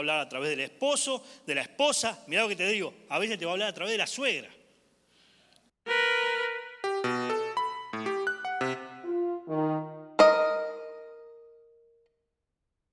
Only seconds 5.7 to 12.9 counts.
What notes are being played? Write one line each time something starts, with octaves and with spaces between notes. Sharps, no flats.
A#4 B4
G4
B2
A4
B5
A2
G4
F#6
F#5
C3
F4
D#3
A#4 D#5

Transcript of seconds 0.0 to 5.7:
hablar a través del esposo, de la esposa. Mira lo que te digo, a veces te va a hablar a través de la suegra.